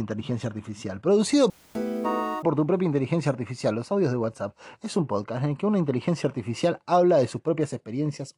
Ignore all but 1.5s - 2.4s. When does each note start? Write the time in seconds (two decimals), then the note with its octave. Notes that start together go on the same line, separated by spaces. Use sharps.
1.75 A3 B3 E4 G4
2.04 D#4 F#4 A#5